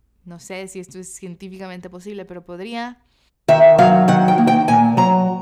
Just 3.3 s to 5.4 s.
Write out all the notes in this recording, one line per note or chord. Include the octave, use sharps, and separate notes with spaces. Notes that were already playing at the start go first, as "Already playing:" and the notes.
D#3 E5
F#3 F5
D#3 F#5
G5
A#3
G5
A#2 G#5
F#3 A#5